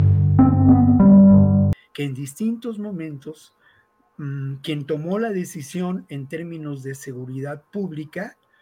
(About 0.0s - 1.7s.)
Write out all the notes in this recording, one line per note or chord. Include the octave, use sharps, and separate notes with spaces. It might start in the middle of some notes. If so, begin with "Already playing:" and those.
Already playing: G2 D3
C4
B3
G3
G2 D3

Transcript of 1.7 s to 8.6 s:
que en distintos momentos mm, quien tomó la decisión en términos de seguridad pública